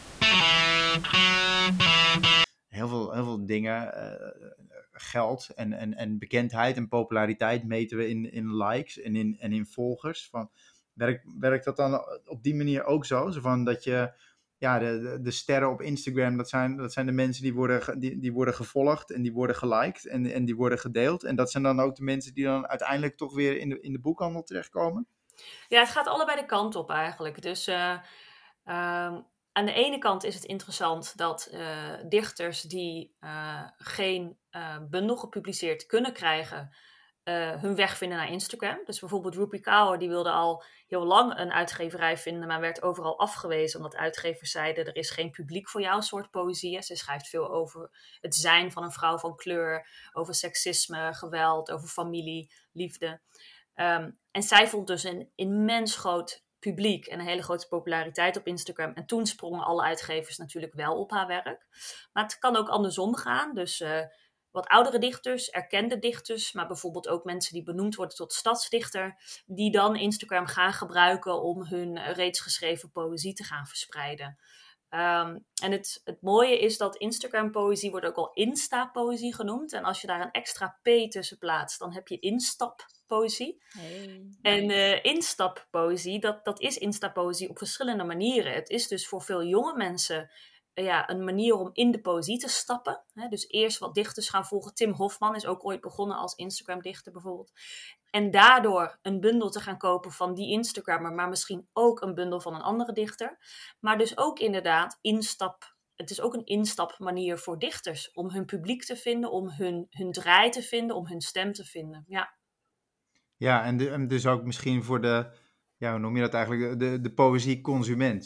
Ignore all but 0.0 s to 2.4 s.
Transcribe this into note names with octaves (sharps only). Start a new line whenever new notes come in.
A3
F#3
E3
F#3
F#3
E3
E3